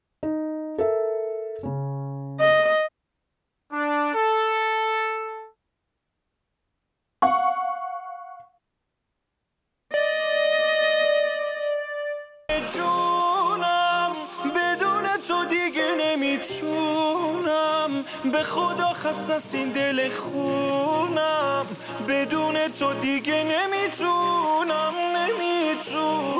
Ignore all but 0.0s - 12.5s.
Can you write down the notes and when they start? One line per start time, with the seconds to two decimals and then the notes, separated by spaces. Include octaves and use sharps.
0.23 D#4
0.78 A4 A#4 E5
1.63 C#3 C#4
2.40 D#5
3.72 D4
4.14 A4
7.22 F5 F#5 C#6
9.94 D5 D#5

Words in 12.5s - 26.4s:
جونم بدون تو دیگه نمی‌تونم به خدا خست این دل خونم. بدون تو دیگه نمی‌تونم نمی‌تونم.